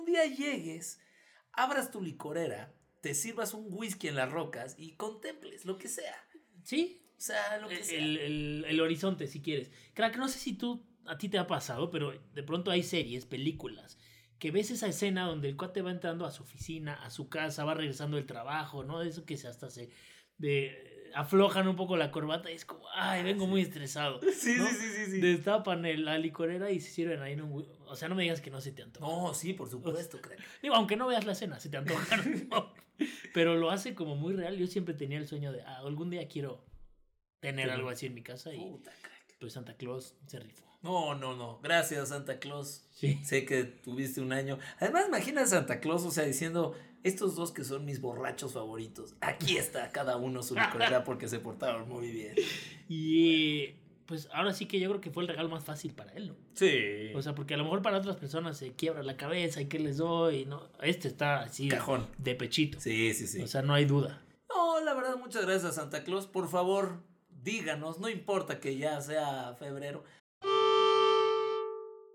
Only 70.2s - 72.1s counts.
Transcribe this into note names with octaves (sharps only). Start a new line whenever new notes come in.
G4 A4